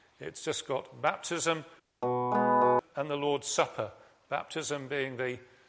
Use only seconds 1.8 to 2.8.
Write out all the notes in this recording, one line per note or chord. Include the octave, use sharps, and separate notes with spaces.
B2
G#3 B3
B2